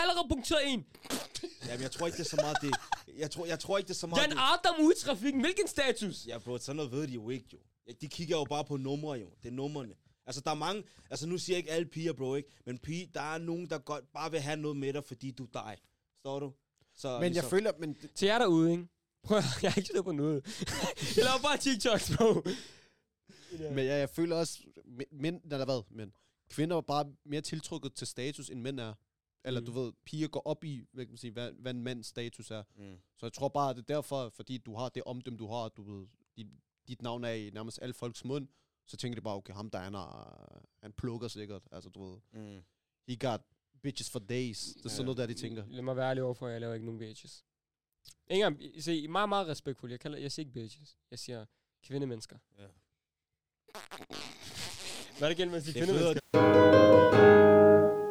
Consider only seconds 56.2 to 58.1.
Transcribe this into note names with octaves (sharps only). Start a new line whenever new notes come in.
G2 D#3 G#3 B4
B4
C5
B4
G2 D#3 G#3 G#4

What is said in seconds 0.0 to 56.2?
allerede punkteret en. Jamen, jeg tror ikke, det er så meget det. Jeg tror, jeg tror ikke, det er så meget Jan det. Adam ude i trafikken, hvilken status? Ja, bro, sådan noget ved de jo ikke, jo. De kigger jo bare på numre, jo. Det er numrene. Altså, der er mange... Altså, nu siger jeg ikke alle piger, bro, ikke? Men pige, der er nogen, der godt bare vil have noget med dig, fordi du er dig. Forstår du? Så, Men jeg føler, men Til jer derude, ikke? Prøv at, jeg har ikke styr på noget. jeg laver bare TikToks, bro. Men jeg, jeg føler også, mæ- mænd, eller hvad, men kvinder er bare mere tiltrukket til status, end mænd er. Eller Mm. du ved, piger går op i, hvad, kan man sige, hvad, hvad en mands status er. Mm. Så jeg tror bare, at det er derfor, fordi du har det omdømme, du har, du ved, dit, dit navn er i nærmest alle folks mund, så tænker de bare, okay, ham der han, er, han plukker sikkert. Altså, du ved, Mm. he got bitches for days. Det er sådan Ja. noget, der de tænker. Lad mig være ærlig overfor, jeg laver ikke nogen bitches. Engang, se, meget, meget respektfuld. Jeg, kalder, jeg siger ikke bitches. Jeg siger kvindemennesker. Ja. Hvad er det igen, man siger er kvindemennesker?